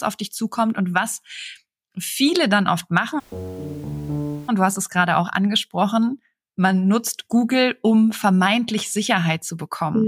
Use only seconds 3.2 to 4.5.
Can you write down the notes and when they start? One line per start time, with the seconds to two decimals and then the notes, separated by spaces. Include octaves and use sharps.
3.32 F#2
3.58 D3
3.83 D2
4.09 D3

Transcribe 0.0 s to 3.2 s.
auf dich zukommt und was viele dann oft machen.